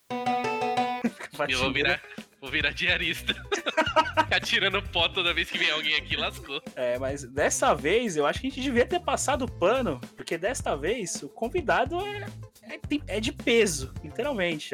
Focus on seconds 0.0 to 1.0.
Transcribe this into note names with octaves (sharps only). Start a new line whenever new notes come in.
B3
B3
A4
B3
B3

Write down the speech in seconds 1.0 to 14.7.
Fica Eu vou virar, vou virar diarista. Ficar tirando pó toda vez que vem alguém aqui, lascou. É, mas dessa vez eu acho que a gente devia ter passado o pano, porque desta vez o convidado é, é, é de peso, literalmente.